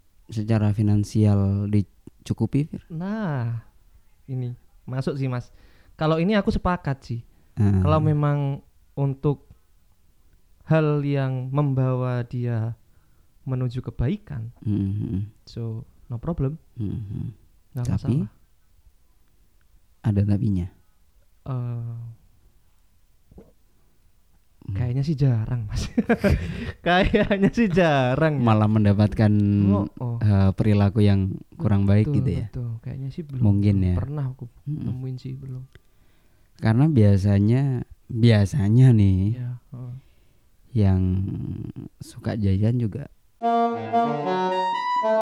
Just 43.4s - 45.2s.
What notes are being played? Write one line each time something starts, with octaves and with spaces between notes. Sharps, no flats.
A#3
A2
A#3
D3
F#3
A#5
B5
A3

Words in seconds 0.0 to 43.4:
secara finansial dicukupi, Fir? nah ini masuk sih mas kalau ini aku sepakat sih Ah, kalau memang untuk hal yang membawa dia menuju kebaikan hmm, hmm, so no problem hmm, hmm. nggak Tapi masalah ada tapinya. Eh, Hmm. Kayaknya sih jarang mas kayaknya sih jarang ya. Malah mendapatkan Oh, oh. eh, perilaku yang kurang baik Betul, gitu ya. betul. kayaknya sih belum Mungkin belum ya. pernah aku Mm-mm. nemuin sih belum Karena biasanya biasanya nih ya oh. yang suka jajan juga